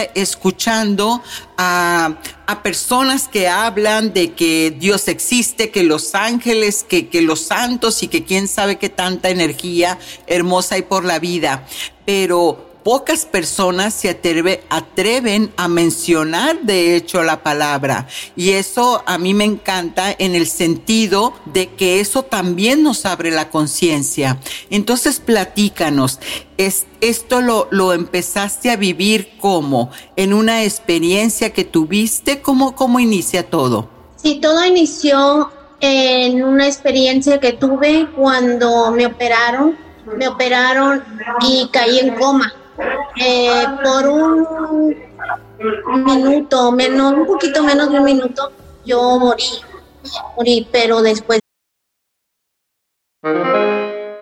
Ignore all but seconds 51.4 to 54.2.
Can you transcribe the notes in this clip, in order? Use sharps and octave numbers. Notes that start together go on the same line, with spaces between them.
D#3
F3
C4
G#3